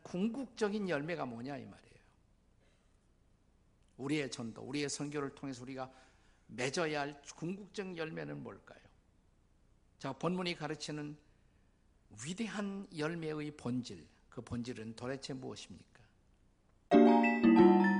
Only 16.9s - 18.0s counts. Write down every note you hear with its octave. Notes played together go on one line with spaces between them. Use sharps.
A#3 D4 F#4 G4 D5 F5
F5 G#5 A#5
B6 E7
G3 A#3 D#4 E4
G3 F4 F#5 A5
A#5 A6